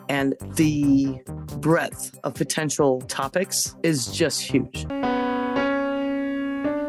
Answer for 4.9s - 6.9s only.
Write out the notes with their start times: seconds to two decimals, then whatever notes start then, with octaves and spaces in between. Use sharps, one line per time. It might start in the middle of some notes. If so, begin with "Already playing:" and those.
Already playing: C#4
5.03 B3
5.56 C#4
6.64 D4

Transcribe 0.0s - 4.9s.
and the breadth of potential topics is just huge.